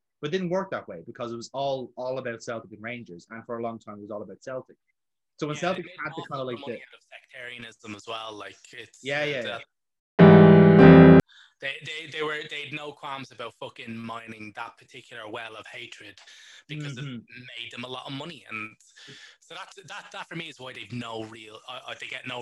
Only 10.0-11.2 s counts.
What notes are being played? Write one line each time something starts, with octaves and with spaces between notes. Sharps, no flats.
G#2 E3 G3
F2 E3 G3 C4